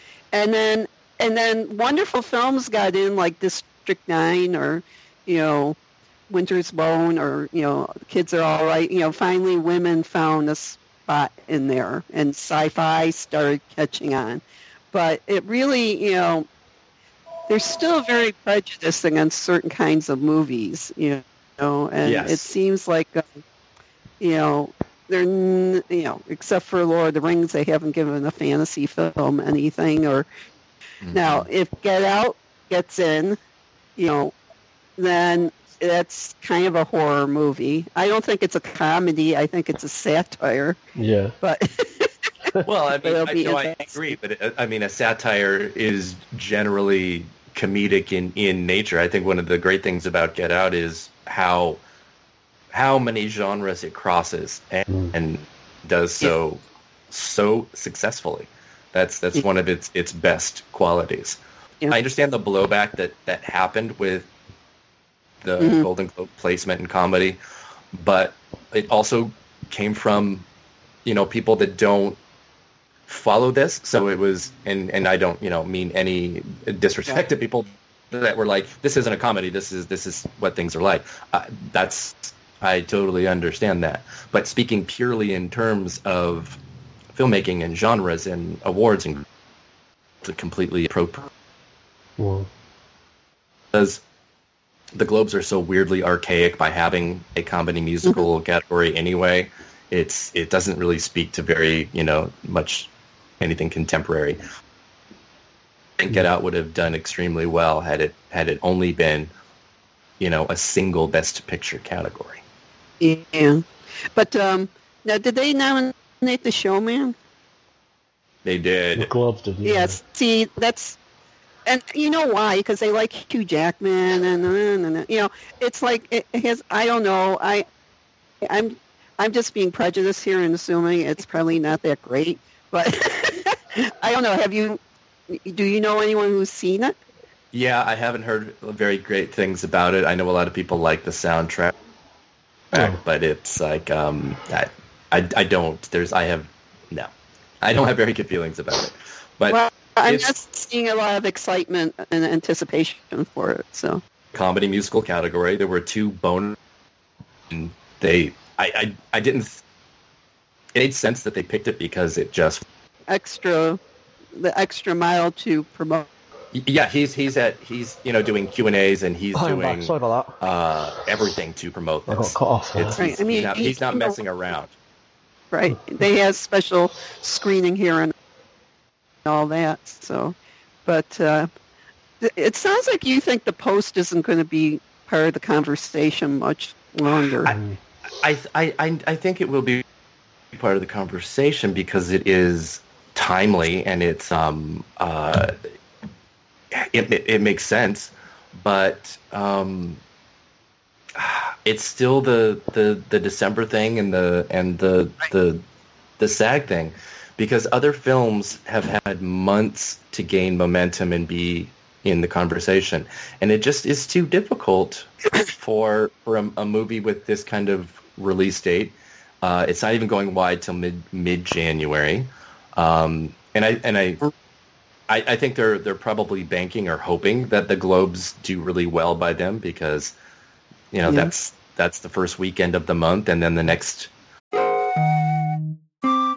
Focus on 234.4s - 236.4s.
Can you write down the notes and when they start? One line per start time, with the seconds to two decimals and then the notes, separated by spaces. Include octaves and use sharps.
234.53 G#4 A#4 C5 F#5
234.96 D#3
236.04 C4 D6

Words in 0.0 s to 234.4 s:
And then and then wonderful films got in like District Nine or you know Winter's Bone or you know Kids Are All Right. You know, finally women found a spot in there, and sci-fi started catching on. But it really, you know, they're still very prejudiced against certain kinds of movies. You know, and Yes. it seems like uh, you know they're n- you know except for Lord of the Rings, they haven't given a fantasy film anything or Now, if Get Out gets in, you know, then that's kind of a horror movie. I don't think it's a comedy. I think it's a satire. Yeah. But Well, I mean, I, be no, I agree, but uh, I mean, a satire is generally comedic in, in nature. I think one of the great things about Get Out is how how many genres it crosses and, Mm. and does so so successfully. That's that's Yeah. one of its its best qualities. Yeah. I understand the blowback that that happened with the Mhm. Golden Globe placement in comedy, but it also came from you know people that don't follow this. So it was, and and I don't you know mean any disrespect to people that were like, this isn't a comedy. This is this is what things are like. Uh, that's I totally understand that. But speaking purely in terms of filmmaking and genres and awards and it's completely appropriate Well, because the Globes are so weirdly archaic by having a comedy musical category anyway. It's it doesn't really speak to very you know much anything contemporary. I think Get Out would have done extremely well had it had it only been you know a single Best Picture category. yeah. But um, now, did they nominate the Showman? They did. the did. Globes did. yeah. Yes. See, that's and you know why? Because they like Hugh Jackman, and, and, and you know, it's like it has. I don't know. I, I'm, I'm just being prejudiced here and assuming it's probably not that great. But I don't know. Have you? Do you know anyone who's seen it? Yeah, I haven't heard very great things about it. I know a lot of people like the soundtrack, Oh. but it's like um, I, I, I don't. There's I have no, I don't have very good feelings about it. But well, I'm it's- just seeing a lot of excitement and anticipation for it. So comedy musical category, there were two bonus. And they, I, I, I didn't. It made sense that they picked it because it just. extra, the extra mile to promote. Yeah, he's he's at he's you know doing Q and A's and he's Hi, I'm doing. Sorry about that. uh, everything to promote I got cut off. It's, Right, he's, I mean, he's not, he's not messing around. Right. They have special screening here and all that. So, but uh, it sounds like you think the post isn't going to be part of the conversation much longer. I, I, I, I think it will be part of the conversation because it is timely and it's um uh it it, it makes sense, but um it's still the, the the December thing and the and the the the SAG thing because other films have had months to gain momentum and be in the conversation. And it just is too difficult for for a, a movie with this kind of release date. Uh, it's not even going wide till mid mid January um, and I and I, I I think they're they're probably banking or hoping that the Globes do really well by them because you know Yeah. that's that's the first weekend of the month and then the next